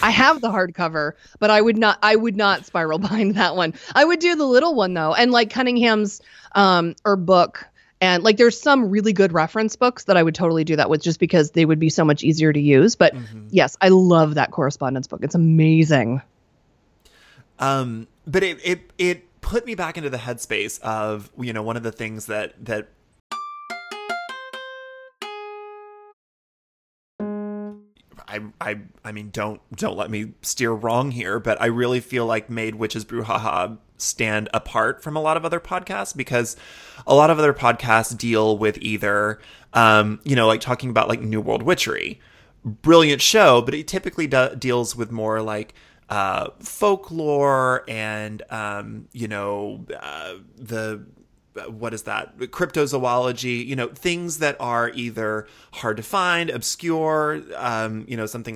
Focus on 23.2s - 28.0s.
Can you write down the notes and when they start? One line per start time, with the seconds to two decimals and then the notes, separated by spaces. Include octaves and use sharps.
23.32 D6
23.70 F5
23.91 G#4
24.09 F5
24.29 C5
24.53 C5
25.22 G#4
27.20 G#3